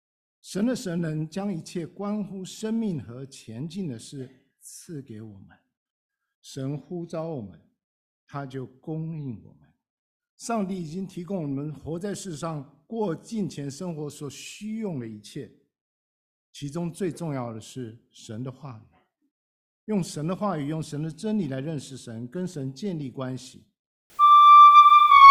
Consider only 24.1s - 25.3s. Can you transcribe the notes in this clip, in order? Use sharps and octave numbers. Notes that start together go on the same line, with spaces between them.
D6
C#6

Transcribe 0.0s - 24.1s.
：“神的神能将一切关乎生命和前进的事赐给我们，神呼召我们。”他就供应我们，上帝已经提供我们活在世上过敬虔生活所需用的一切，其中最重要的是神的话语，用神的话语、用神的真理来认识神，跟神建立关系。